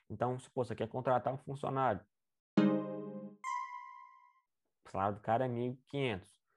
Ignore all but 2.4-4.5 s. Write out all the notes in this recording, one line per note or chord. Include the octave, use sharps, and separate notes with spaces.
D3 G3 G#3 D#4 G#4 C5
B5 C6